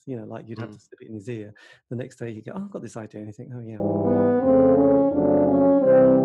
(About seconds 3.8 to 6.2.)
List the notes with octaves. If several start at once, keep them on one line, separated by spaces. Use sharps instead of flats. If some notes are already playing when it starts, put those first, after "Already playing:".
Already playing: G#2 E3 G3
B3
F2 C#3 F3 A3 C4
C#4
F2 C#3 F#3 A3 D4
C#4
C3 E3 G3 C4